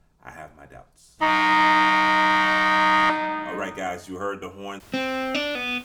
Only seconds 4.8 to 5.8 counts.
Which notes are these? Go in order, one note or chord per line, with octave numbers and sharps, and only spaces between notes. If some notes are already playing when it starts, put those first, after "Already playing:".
C4
D4
B3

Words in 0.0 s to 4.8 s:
I have my doubts. All right, guys, you heard the horn.